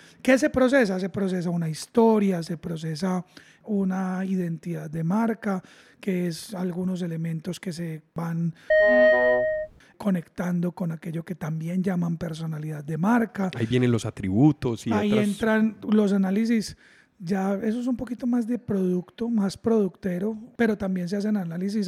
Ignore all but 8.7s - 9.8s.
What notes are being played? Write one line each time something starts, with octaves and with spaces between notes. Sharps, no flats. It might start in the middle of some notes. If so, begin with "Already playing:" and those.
Already playing: D#5
G#3 B3
B2